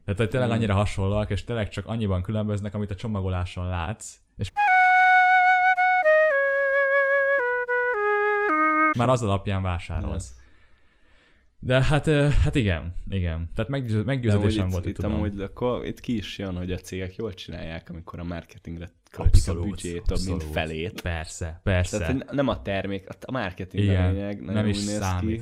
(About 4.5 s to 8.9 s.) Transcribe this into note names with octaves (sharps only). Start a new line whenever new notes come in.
G#5
F#5
F#5
D#5
C#5
B4
B4
G#4
D#4